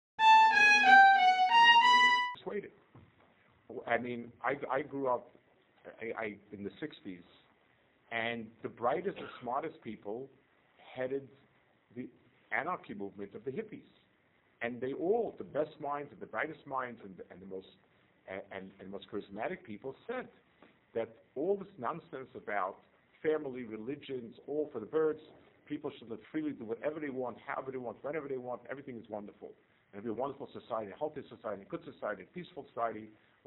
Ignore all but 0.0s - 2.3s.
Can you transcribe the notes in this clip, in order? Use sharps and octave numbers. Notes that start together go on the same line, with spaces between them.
A5
G#5
G5
F#5
A#5
B5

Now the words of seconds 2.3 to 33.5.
persuade it. I mean, I, I grew up I, I, in the 60s, and the brightest and smartest people headed the anarchy movement of the hippies. And they all, the best minds and the brightest minds and, and the most and, and most charismatic people said that all this nonsense about family, religions, all for the birds, people should live freely, do whatever they want, however they want, whenever they want, everything is wonderful. And it'll be a wonderful society, a healthy society, a good society, a peaceful society, a